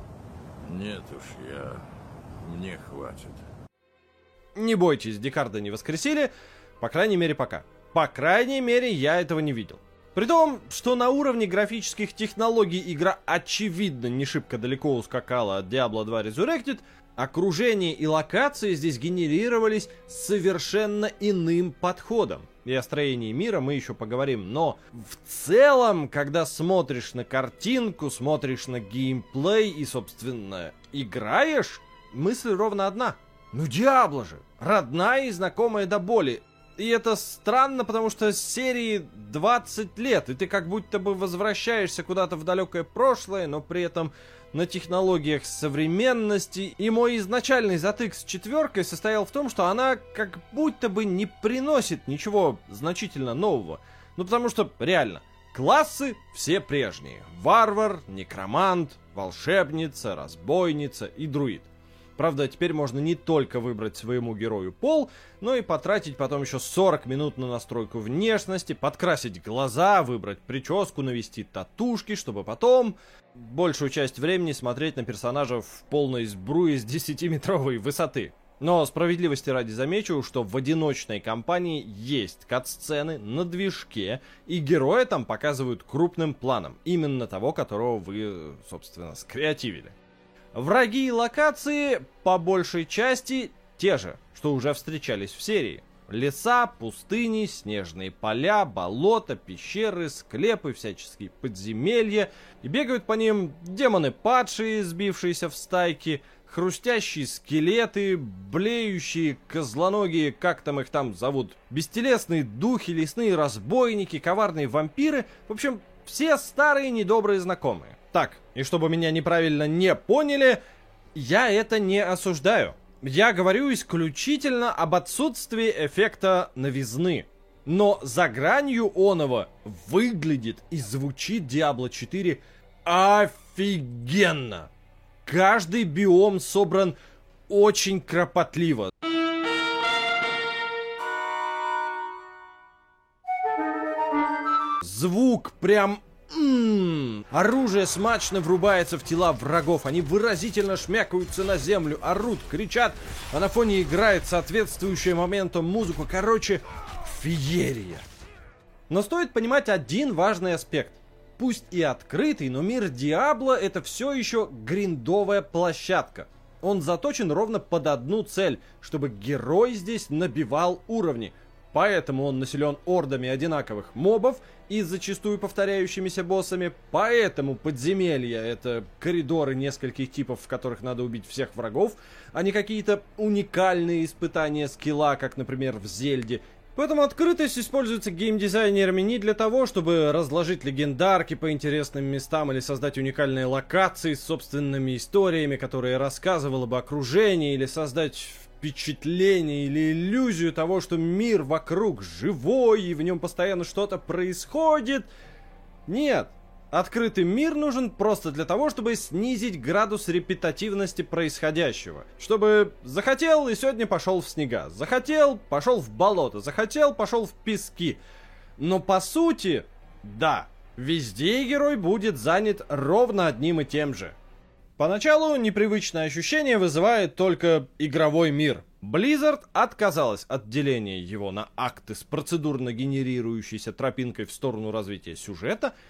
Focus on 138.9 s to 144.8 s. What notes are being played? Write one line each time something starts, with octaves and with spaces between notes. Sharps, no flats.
E4
A#4
F5
A#4
D#4 F#4 B5 D6 F#6
F#5
A4
D#4
A4
D#5
A#5
D4
G6
E6
D6